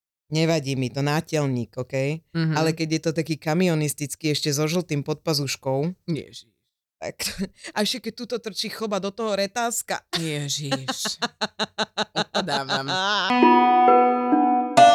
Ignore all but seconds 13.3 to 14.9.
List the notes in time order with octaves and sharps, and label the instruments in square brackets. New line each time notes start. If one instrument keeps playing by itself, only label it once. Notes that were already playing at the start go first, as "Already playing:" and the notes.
Already playing: [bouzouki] B3
[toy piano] F4
B4
D4
[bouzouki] D4 [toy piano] F5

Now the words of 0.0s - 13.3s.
nevadí mi to, nátelník, OK? mhm. Ale keď je to taký kamionistický, ešte so žltým podpazuškou, Ježiš. tak a ešte keď túto trčí chlba do toho retáska. Ježiš. Odpadávam.